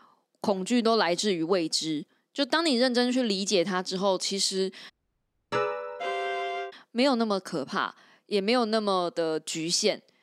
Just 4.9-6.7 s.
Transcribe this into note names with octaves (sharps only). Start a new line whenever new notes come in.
G#4 B4 D5 A#5 E6
G4 C5 F5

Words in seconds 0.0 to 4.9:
恐惧都来自于未知。就当你认真去理解它之后，其实